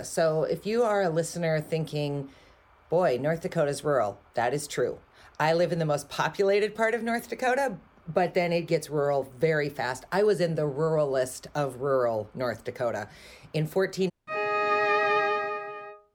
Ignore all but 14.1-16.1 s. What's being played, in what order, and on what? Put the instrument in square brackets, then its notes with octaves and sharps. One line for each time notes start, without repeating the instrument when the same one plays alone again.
[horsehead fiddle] G#4 D#5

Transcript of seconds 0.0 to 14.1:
So if you are a listener thinking boy north dakota's rural that is true. I live in the most populated part of North Dakota, but then it gets rural very fast. I was in the ruralist of rural North Dakota. In 14